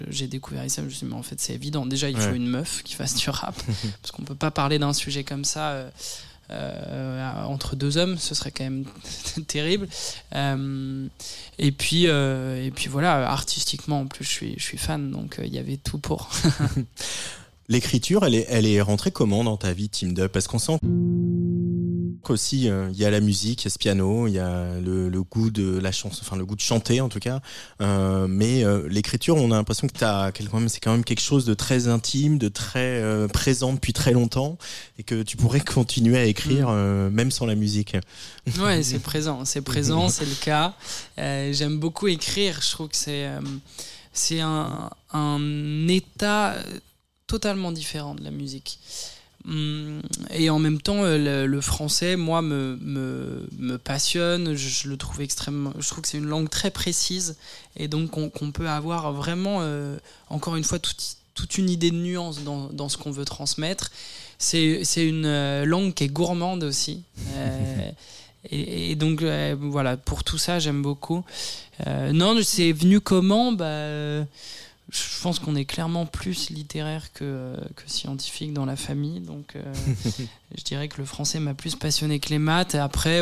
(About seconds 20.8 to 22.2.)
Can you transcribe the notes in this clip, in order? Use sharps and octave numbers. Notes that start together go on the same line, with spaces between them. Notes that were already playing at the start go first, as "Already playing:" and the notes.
G2 A#2 F3